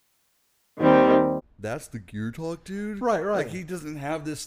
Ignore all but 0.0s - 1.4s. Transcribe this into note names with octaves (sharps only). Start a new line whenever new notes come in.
D#2 D#3 G3 C4